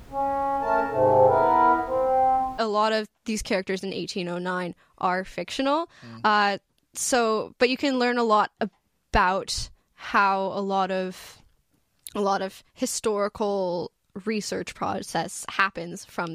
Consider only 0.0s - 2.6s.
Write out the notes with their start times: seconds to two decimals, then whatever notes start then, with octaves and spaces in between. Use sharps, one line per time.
0.11 C#4
0.62 A3 C#4 A#4 A5
0.88 G#2 C3 A3
1.28 B3 E4 A#4 B4
1.86 C4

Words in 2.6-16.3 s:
a lot of these characters in 1809 are fictional. Uh, so, but you can learn a lot about how a lot of a lot of historical research process happens from